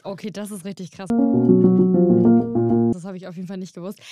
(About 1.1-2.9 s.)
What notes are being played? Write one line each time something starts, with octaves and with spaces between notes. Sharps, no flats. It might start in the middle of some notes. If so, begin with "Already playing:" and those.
Already playing: A#3
C#4
B2
F#3
F#3
F#3
F3
A#2
A#3
A#3
A#2
A#2